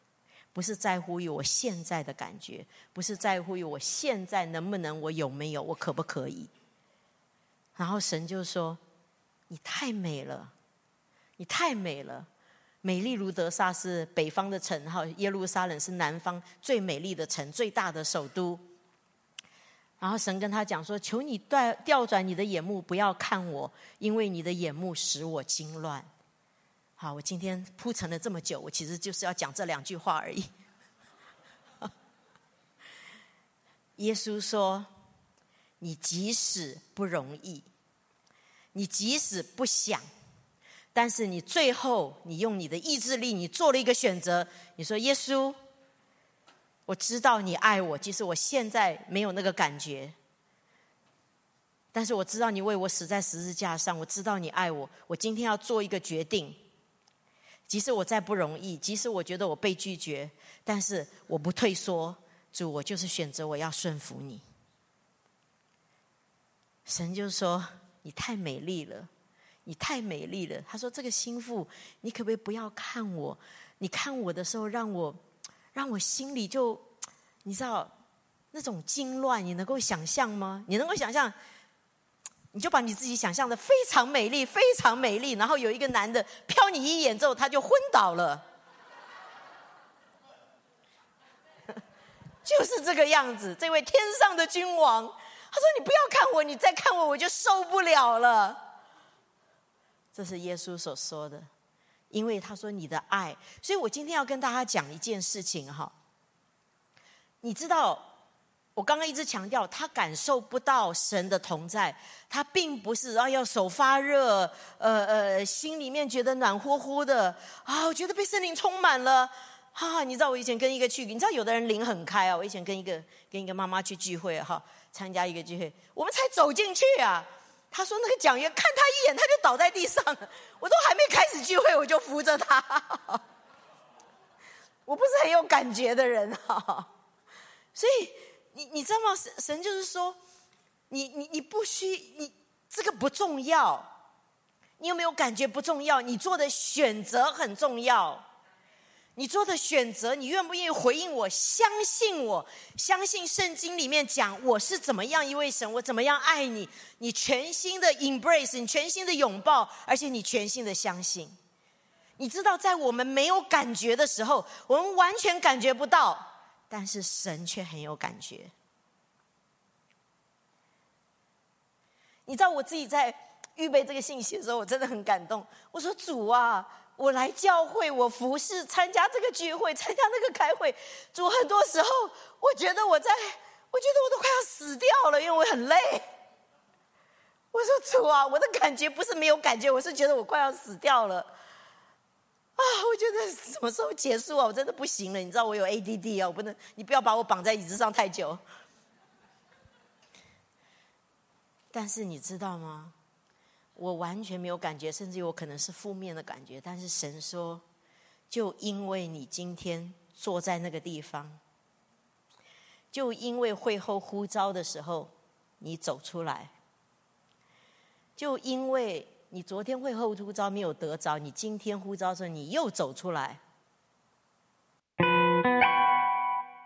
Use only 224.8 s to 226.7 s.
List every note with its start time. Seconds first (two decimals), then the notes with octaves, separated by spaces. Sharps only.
225.00 F3 B4
225.45 B3
225.61 F#5 G5 A5 B5 C#6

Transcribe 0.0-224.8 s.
不是在乎于我现在的感觉，不是在乎于我现在能不能，我有没有，我可不可以？然后神就说：“你太美了，你太美了，美丽如德萨是北方的城，哈，耶路撒冷是南方最美丽的城，最大的首都。”然后神跟他讲说：“求你调调转你的眼目，不要看我，因为你的眼目使我惊乱。”好，我今天铺陈了这么久，我其实就是要讲这两句话而已。耶稣说：“你即使不容易，你即使不想，但是你最后你用你的意志力，你做了一个选择。你说：耶稣，我知道你爱我，即使我现在没有那个感觉，但是我知道你为我死在十字架上，我知道你爱我。我今天要做一个决定。”即使我再不容易，即使我觉得我被拒绝，但是我不退缩。主，我就是选择我要顺服你。神就说：“你太美丽了，你太美丽了。”他说：“这个心腹，你可不可以不要看我？你看我的时候，让我让我心里就你知道那种惊乱，你能够想象吗？你能够想象？”你就把你自己想象的非常美丽，非常美丽，然后有一个男的瞟你一眼之后，他就昏倒了，就是这个样子。这位天上的君王，他说：“你不要看我，你再看我，我就受不了了。”这是耶稣所说的，因为他说你的爱，所以我今天要跟大家讲一件事情哈，你知道。我刚刚一直强调，他感受不到神的同在，他并不是啊要手发热，呃呃，心里面觉得暖乎乎的啊，我觉得被圣灵充满了。哈，你知道我以前跟一个去，你知道有的人灵很开啊。我以前跟一个跟一个妈妈去聚会哈，参加一个聚会，我们才走进去啊，他说那个讲员看他一眼，他就倒在地上，我都还没开始聚会，我就扶着他。我不是很有感觉的人哈，所以。你你知道吗？神神就是说，你你你不需你这个不重要，你有没有感觉不重要？你做的选择很重要，你做的选择，你愿不愿意回应我？相信我，相信圣经里面讲我是怎么样一位神，我怎么样爱你？你全新的 embrace，你全新的拥抱，而且你全新的相信。你知道，在我们没有感觉的时候，我们完全感觉不到。但是神却很有感觉。你知道我自己在预备这个信息的时候，我真的很感动。我说：“主啊，我来教会，我服侍，参加这个聚会，参加那个开会。主，很多时候我觉得我在，我觉得我都快要死掉了，因为我很累。”我说：“主啊，我的感觉不是没有感觉，我是觉得我快要死掉了。”啊，我觉得什么时候结束啊？我真的不行了，你知道我有 ADD 啊，我不能，你不要把我绑在椅子上太久。但是你知道吗？我完全没有感觉，甚至有可能是负面的感觉。但是神说，就因为你今天坐在那个地方，就因为会后呼召的时候你走出来，就因为。你昨天会后呼召没有得着，你今天呼召时候你又走出来，